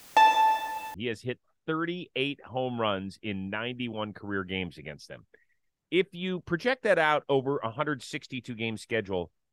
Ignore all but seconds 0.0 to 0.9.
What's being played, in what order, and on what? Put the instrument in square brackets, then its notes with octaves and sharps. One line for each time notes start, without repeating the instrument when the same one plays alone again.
[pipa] A5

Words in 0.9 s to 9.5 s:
He has hit 38 home runs in 91 career games against them. If you project that out over a 162 game schedule,